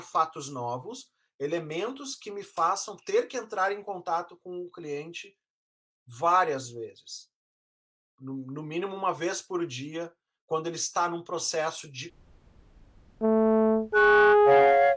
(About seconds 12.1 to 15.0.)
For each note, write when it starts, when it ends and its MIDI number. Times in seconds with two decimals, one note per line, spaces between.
13.22 13.82 57
13.94 14.87 68
13.94 14.31 85
13.94 14.31 90
14.46 14.92 73
14.46 14.92 77
14.46 14.92 78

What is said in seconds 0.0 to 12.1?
fatos novos, elementos que me façam ter que entrar em contato com o cliente várias vezes. No, no mínimo uma vez por dia, quando ele está num processo de